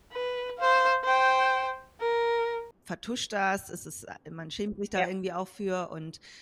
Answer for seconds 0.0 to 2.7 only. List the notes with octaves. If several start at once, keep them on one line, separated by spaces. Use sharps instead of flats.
B4
C5 F5
C5 G5
A#4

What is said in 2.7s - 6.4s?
vertuscht das, es ist, man schämt sich da ja. irgendwie auch für und